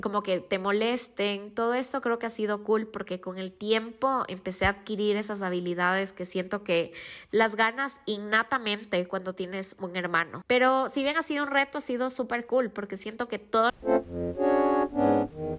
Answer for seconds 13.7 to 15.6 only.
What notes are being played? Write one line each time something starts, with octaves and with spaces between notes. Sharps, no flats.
A3 C4 C#4 F4 A4 C5
F2
C#4 D4 F#4 G#4 C#5
G#2 B3 C#4 D4
E2 D#3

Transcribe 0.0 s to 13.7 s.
como que te molesten, todo esto creo que ha sido cool porque con el tiempo empecé a adquirir esas habilidades que siento que las ganas innatamente cuando tienes un hermano. Pero si bien ha sido un reto, ha sido súper cool porque siento que todo